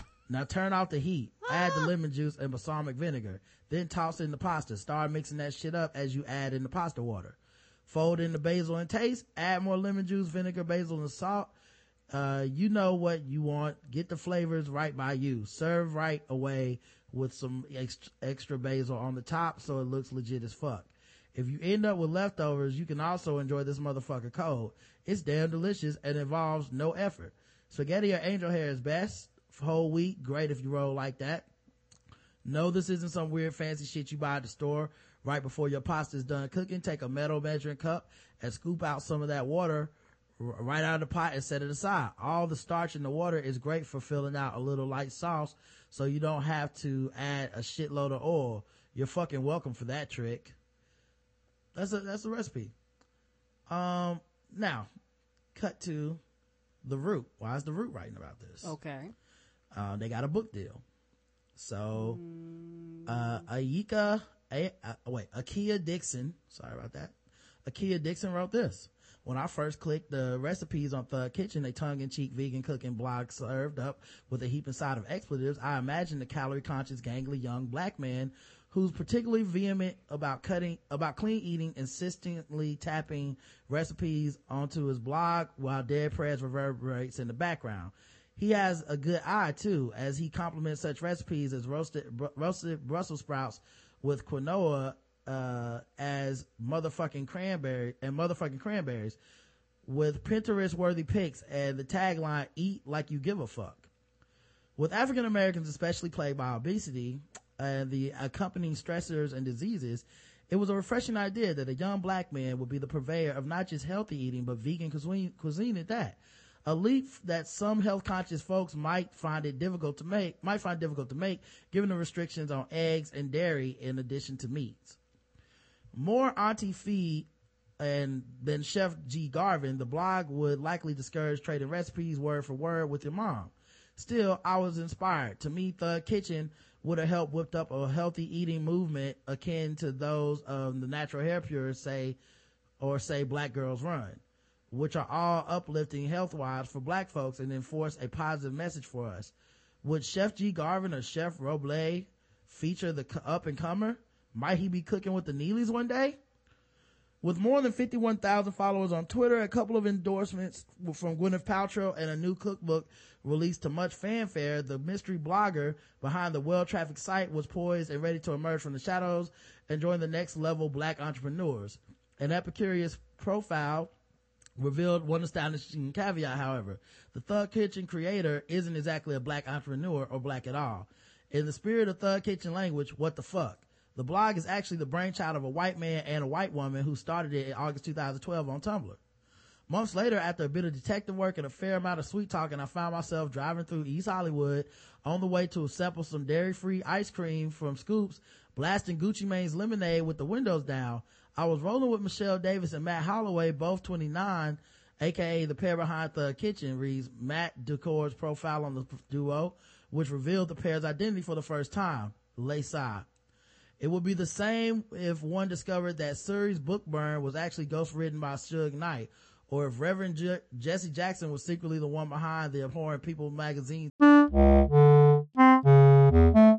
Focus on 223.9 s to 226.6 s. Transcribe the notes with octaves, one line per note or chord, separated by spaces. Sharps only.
D4
C#2
D3
C4
C#3
E2
A3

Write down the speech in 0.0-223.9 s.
Now turn off the heat. Add the lemon juice and balsamic vinegar. Then toss in the pasta. Start mixing that shit up as you add in the pasta water. Fold in the basil and taste. Add more lemon juice, vinegar, basil, and salt. Uh, you know what you want. Get the flavors right by you. Serve right away with some extra, extra basil on the top so it looks legit as fuck. If you end up with leftovers, you can also enjoy this motherfucker cold. It's damn delicious and involves no effort. Spaghetti or angel hair is best. Whole wheat, great if you roll like that. No, this isn't some weird fancy shit you buy at the store right before your pasta is done cooking. Take a metal measuring cup and scoop out some of that water right out of the pot and set it aside. All the starch in the water is great for filling out a little light sauce so you don't have to add a shitload of oil. You're fucking welcome for that trick. That's a, that's a recipe. Um, now cut to the root. Why is the root writing about this? Okay. Uh, they got a book deal. So, uh, Ayika, a, uh, wait, Akia Dixon, sorry about that. Akia Dixon wrote this. When I first clicked the recipes on the kitchen, a tongue-in-cheek vegan cooking blog served up with a heap inside of expletives, I imagined a calorie-conscious, gangly young black man who's particularly vehement about cutting, about clean eating, insistently tapping recipes onto his blog while Dead Prez reverberates in the background. He has a good eye too, as he complements such recipes as roasted, br- roasted Brussels sprouts with quinoa, uh, as motherfucking cranberry and motherfucking cranberries with Pinterest worthy pics and the tagline, eat like you give a fuck. With African Americans especially plagued by obesity and the accompanying stressors and diseases, it was a refreshing idea that a young black man would be the purveyor of not just healthy eating, but vegan cuisine, cuisine at that. A leap that some health conscious folks might find it difficult to make, might find difficult to make, given the restrictions on eggs and dairy in addition to meats. More Auntie Fee and than Chef G Garvin, the blog would likely discourage trading recipes word for word with your mom. Still, I was inspired. To me, Thug Kitchen would have helped whipped up a healthy eating movement akin to those of the natural hair purists say, or say Black Girls Run, which are all uplifting health wise for black folks and enforce a positive message for us. Would Chef G Garvin or Chef Roble feature the up and comer? Might he be cooking with the Neelys one day? With more than 51,000 followers on Twitter, a couple of endorsements from Gwyneth Paltrow and a new cookbook released to much fanfare, the mystery blogger behind the well-trafficked site was poised and ready to emerge from the shadows and join the next level black entrepreneurs. An Epicurious profile revealed one astonishing caveat, however. The Thug Kitchen creator isn't exactly a black entrepreneur or black at all. In the spirit of Thug Kitchen language, what the fuck? The blog is actually the brainchild of a white man and a white woman who started it in August 2012 on Tumblr. Months later, after a bit of detective work and a fair amount of sweet talking, I found myself driving through East Hollywood on the way to sample some dairy-free ice cream from Scoops, blasting Gucci Mane's lemonade with the windows down. I was rolling with Michelle Davis and Matt Holloway, both 29, aka the pair behind the kitchen, reads Matt Duckor's profile on the duo, which revealed the pair's identity for the first time. Layside. It would be the same if one discovered that Suri's book burn was actually ghost written by Suge Knight, or if Reverend Je- Jesse Jackson was secretly the one behind the abhorrent People magazine